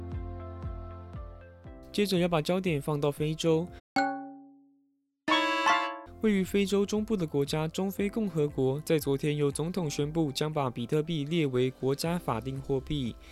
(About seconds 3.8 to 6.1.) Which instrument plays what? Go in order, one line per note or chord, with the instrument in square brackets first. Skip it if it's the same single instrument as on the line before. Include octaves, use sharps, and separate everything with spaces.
[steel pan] C#4 [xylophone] G5 F#6
[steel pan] D#4 C#6 [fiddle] E4 C#5 [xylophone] A6
[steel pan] F5 A5 [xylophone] C6 C#6 B6